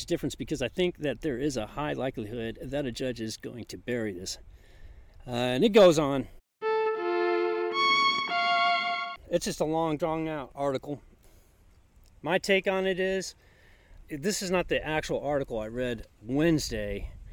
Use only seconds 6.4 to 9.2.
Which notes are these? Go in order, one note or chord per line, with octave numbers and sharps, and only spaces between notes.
A4
F4 A4
C#6
F5 C#6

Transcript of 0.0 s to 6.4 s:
difference because I think that there is a high likelihood that a judge is going to bury this. Uh, and it goes on.